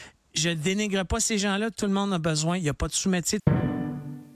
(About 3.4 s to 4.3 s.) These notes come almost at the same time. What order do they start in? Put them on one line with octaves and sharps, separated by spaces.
D3 G#3 B3 D4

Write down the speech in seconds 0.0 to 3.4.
Je dénigre pas ces gens-là. Tout le monde a besoin. Il n'y a pas de sous-métier.